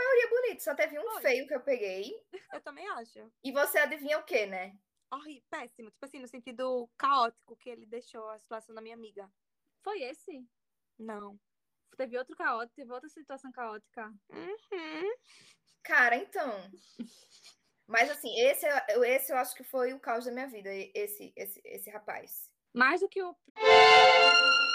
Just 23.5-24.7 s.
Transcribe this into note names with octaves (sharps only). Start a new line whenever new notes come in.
A4 C5 F5 F#5
F6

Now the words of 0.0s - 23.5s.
maioria é bonita. Só teve um Foi. feio que eu peguei. Eu também acho. E você adivinha o quê, né? Horrível, péssimo. Tipo assim, no sentido caótico que ele deixou a situação da minha amiga. Foi esse? Não. Teve outro caótico, teve outra situação caótica. Uhum. Cara, então. Mas assim, esse, eu- esse eu acho que foi o caos da minha vida, esse, esse, esse rapaz. Mais do que o,